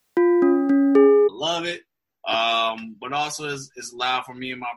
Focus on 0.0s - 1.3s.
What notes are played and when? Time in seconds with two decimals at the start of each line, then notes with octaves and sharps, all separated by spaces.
0.17 F4
0.42 C#4
0.69 C#4
0.95 G#4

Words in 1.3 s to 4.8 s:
love it. Um, but also it's, it's allowed for me and my